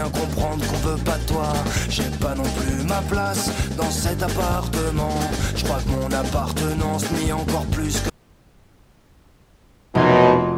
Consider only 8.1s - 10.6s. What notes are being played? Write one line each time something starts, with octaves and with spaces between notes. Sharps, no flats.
F1 F#2 B2 D#4 C6 G#6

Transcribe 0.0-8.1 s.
comprendre qu'on veut pas de toi. J'ai pas non plus ma place dans cet appartement. Je crois que mon appartenance nie encore plus que